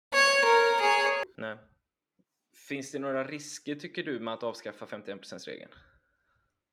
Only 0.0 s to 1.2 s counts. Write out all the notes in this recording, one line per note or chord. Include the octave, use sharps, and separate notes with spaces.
C#5
A#4
G#4 C#5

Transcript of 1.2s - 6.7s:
Nej. Finns det några risker tycker du med att avskaffa 51%-regeln?